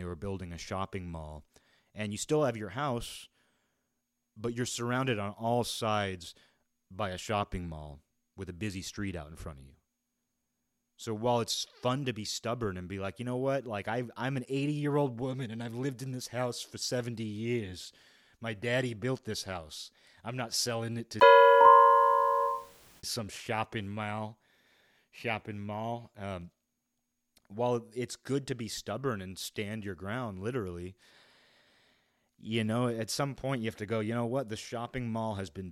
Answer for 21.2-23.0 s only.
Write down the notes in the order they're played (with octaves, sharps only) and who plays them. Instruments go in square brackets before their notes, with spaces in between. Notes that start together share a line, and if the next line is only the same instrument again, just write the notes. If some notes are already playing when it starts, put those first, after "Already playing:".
[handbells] A#4 C#5 B5
[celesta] A#5 C6